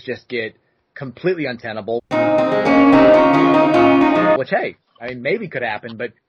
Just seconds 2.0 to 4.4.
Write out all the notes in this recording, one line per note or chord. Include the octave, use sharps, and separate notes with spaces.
A#2 C4 D#4
C4
G#3
A#3 C#4
C3 C4 D#4
C#4 F4
D#3 G#3 C#4 F4
C4 D#4
A#2 C#4 F4
C4 D#4
F3 G#3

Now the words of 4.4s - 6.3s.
which hey, I mean, maybe could happen, but